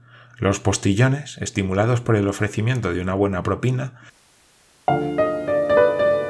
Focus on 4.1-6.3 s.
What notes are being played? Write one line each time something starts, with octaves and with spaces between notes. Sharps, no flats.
D2 D3 F3 F5
D#5
D5
D5
B4
D5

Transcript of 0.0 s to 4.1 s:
Los postillones, estimulados por el ofrecimiento de una buena propina,